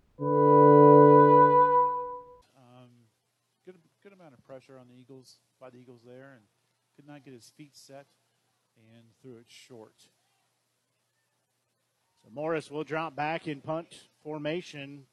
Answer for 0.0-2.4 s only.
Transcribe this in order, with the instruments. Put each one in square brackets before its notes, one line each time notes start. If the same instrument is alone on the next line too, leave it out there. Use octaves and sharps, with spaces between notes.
[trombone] D3 [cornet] B4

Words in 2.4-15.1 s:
Um, good, good amount of pressure on the Eagles by the Eagles there, and could not get his feet set and threw it short. So Morris will drop back in punt formation,